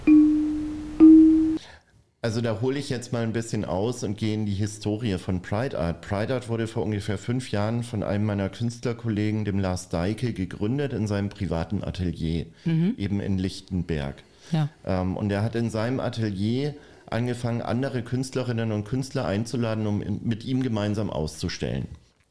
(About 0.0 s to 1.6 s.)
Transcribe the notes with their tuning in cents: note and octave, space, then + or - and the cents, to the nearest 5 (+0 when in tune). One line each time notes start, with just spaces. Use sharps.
D#4 -45
D#4 +35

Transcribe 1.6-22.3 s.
Also da hole ich jetzt mal ein bisschen aus und gehe in die Historie von Pride Art. Pride Art wurde vor ungefähr fünf Jahren von einem meiner Künstlerkollegen, dem Lars Deike, gegründet in seinem privaten Atelier, mhm. eben in Lichtenberg. Ja. Ähm, und er hat in seinem Atelier angefangen, andere Künstlerinnen und Künstler einzuladen, um mit ihm gemeinsam auszustellen.